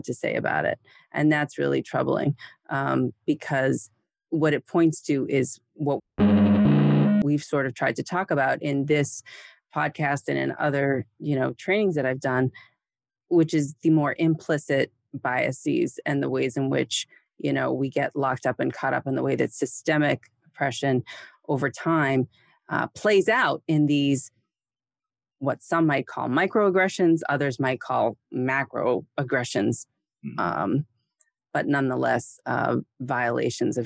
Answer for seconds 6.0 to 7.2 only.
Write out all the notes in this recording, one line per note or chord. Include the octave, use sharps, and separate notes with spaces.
G2 G#3
D3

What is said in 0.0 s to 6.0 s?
to say about it. And that's really troubling um, because what it points to is what